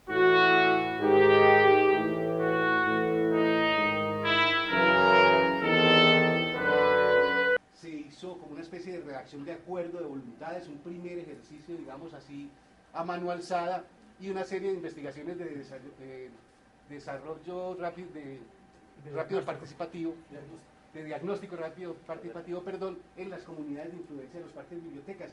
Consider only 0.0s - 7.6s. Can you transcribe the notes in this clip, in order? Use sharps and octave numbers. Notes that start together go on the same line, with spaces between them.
A2 E3 F#4
G#2 D#3 G4
A2 E3
F#4
A2 E3
D#4
G#2 D#3
E4
F#2 C#3 E3 A#4
E2 C3 D#3 A4
F#2 D3 B4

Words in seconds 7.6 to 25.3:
se hizo como una especie de redacción de acuerdo de voluntades, un primer ejercicio, digamos así, a mano alzada y una serie de investigaciones de desarrollo, rápido, de, rápido participativo, de diagnóstico rápido participativo, perdón, en las comunidades de influencia de los parques de bibliotecas.